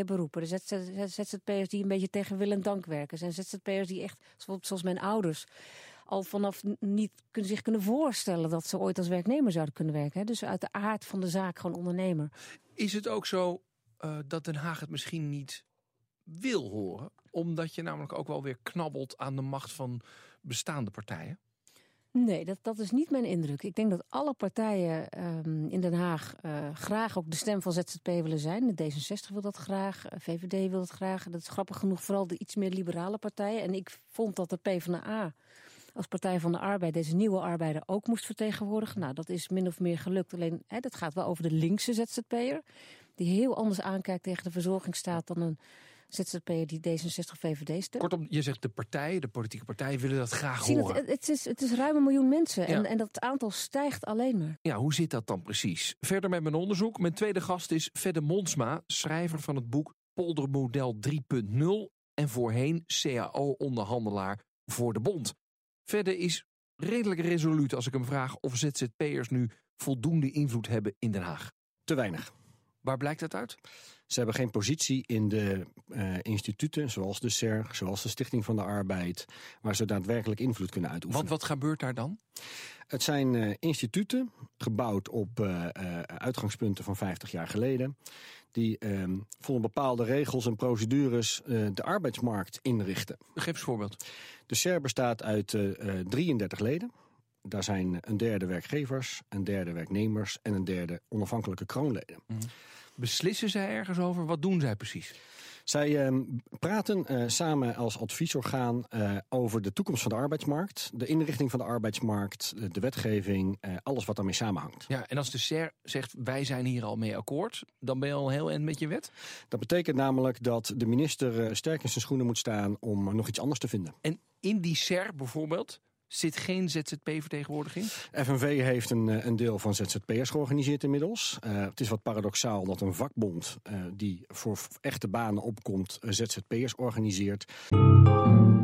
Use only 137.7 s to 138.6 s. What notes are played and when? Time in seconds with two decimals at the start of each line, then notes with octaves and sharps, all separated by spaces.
137.72 G2 C3 E4 A4 D#6
138.06 G#4 C5 G5 D6
138.25 A2 F#3 A#3